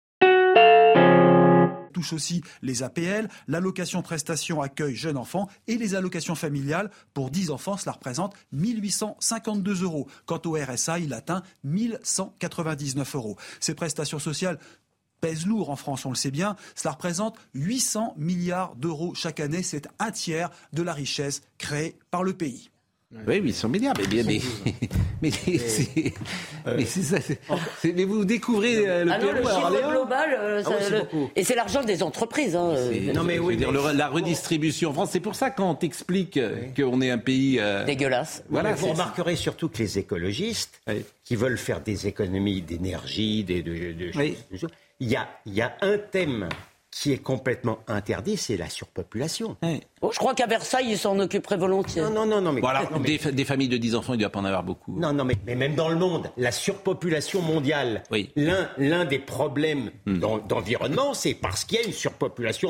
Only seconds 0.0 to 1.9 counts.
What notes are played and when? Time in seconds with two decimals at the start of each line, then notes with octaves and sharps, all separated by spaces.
0.22 F#4
0.56 A4 F5
0.95 C#3 F3 C4 C#4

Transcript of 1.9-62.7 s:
touche aussi les APL, l'allocation prestation accueil jeune enfant et les allocations familiales. Pour 10 enfants, cela représente 1852 euros. Quant au RSA, il atteint 1199 euros. Ces prestations sociales pèsent lourd en France, on le sait bien. Cela représente 800 milliards d'euros chaque année. C'est un tiers de la richesse créée par le pays. Oui, 800 milliards, mais bien, mais, mais, c'est, mais c'est ça, c'est- c'est- mais vous découvrez euh, le Ah non, le Pérou, alors, chiffre Léon global, euh, Ah oui, le- et c'est l'argent des entreprises. hein, euh, Non, mais je oui, veux dire, le- la redistribution en France, c'est pour ça qu'on t'explique qu'on est un pays. euh, dégueulasse. voilà, vous remarquerez surtout que les écologistes Oui. qui veulent faire des économies d'énergie, des, de, de Oui. il y a, il y a un thème qui est complètement interdit, c'est la surpopulation. Ouais. Oh, je crois qu'à Versailles, ils s'en occuperaient volontiers. Non, non, non, non, mais, non, mais- des, fa- des familles de 10 enfants, il ne doit pas en avoir beaucoup. non, non, mais, mais même dans le monde, la surpopulation mondiale, Oui. l'un, l'un des problèmes d'en- d'environnement, c'est parce qu'il y a une surpopulation